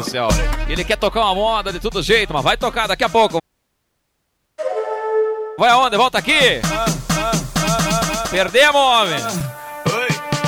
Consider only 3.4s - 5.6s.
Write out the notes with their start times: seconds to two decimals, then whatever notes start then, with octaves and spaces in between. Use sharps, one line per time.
4.59 D#5
4.64 C5
4.69 F#5
4.74 A4